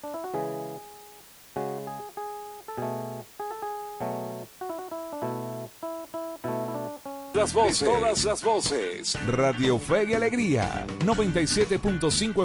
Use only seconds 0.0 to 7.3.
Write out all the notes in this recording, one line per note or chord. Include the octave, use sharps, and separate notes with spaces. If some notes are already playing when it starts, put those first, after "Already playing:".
D4
E4
F#4
C#3 E3 G#3 G#4
C#3 G#3 F#4
G#4
G#4
A4
B2 A3 G#4
G#4
A4
G#4
B2 F#3 A3
F#4
E4
F#4
E4
D4
B2 A3 E4
E4
E4
B2 A3 E4
E4
D4
C#4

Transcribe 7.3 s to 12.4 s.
las voces. todas las voces. Radio Fe y Alegría. 97.5